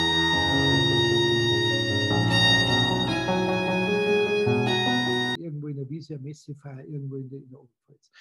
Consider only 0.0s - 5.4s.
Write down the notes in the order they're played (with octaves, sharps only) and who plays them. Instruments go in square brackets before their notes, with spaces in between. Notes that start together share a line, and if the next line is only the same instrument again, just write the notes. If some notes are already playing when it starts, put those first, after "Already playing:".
Already playing: [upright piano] E2 [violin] A#5
[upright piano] E3
F#1
C#3
A#2
A#2
A#2
A#2
G#2
C#4
G#2
A#1
[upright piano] C#4 [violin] A#5
[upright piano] F#3
[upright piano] B2 [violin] A#5
[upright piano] F#3
[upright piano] E4 [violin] G#5
[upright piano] F#3
F#3
F#3
G#3
G#3
G#3
B2
[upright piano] F#4 [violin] A#5
[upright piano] B3
F#4